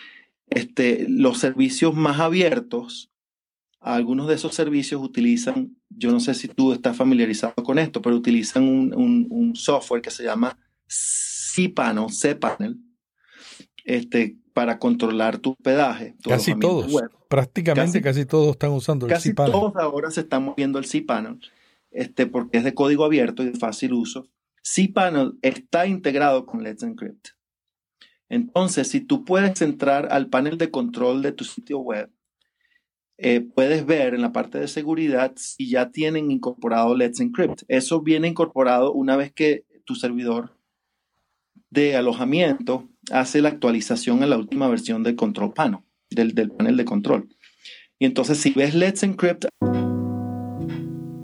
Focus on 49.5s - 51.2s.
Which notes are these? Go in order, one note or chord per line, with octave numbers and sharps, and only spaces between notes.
G#2 F#3 B3
C#3 E3 B3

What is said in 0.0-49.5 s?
Este, los servicios más abiertos, algunos de esos servicios utilizan, yo no sé si tú estás familiarizado con esto, pero utilizan un, software que se llama cPanel, cPanel, este, para controlar tu hospedaje. Casi todos. Prácticamente casi, todos están usando el cPanel. Casi todos ahora se están moviendo el cPanel, este, porque es de código abierto y de fácil uso. cPanel está integrado con Let's Encrypt. Entonces, si tú puedes entrar al panel de control de tu sitio web, eh, puedes ver en la parte de seguridad si ya tienen incorporado Let's Encrypt. Eso viene incorporado una vez que tu servidor de alojamiento hace la actualización a la última versión del control panel, del, panel de control. Y entonces si ves Let's Encrypt